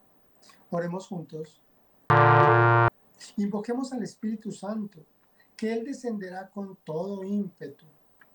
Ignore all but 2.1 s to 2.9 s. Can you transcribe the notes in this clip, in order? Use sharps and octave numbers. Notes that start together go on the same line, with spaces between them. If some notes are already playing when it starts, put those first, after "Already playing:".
Already playing: A#2 D3
A#2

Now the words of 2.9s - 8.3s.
Invoquemos al Espíritu Santo, que Él descenderá con todo ímpetu